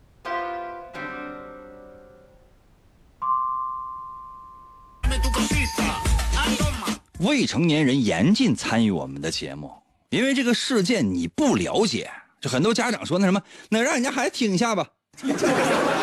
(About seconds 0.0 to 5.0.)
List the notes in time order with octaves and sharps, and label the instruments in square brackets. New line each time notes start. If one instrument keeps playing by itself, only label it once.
[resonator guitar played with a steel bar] B3 E4 F4 G4 C5
D3 F#3 G3 C4 D4
[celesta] C6 D6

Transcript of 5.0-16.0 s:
未成年人严禁参与我们的节目，因为这个事件你不了解。就很多家长说那什么，那让人家孩子听一下吧。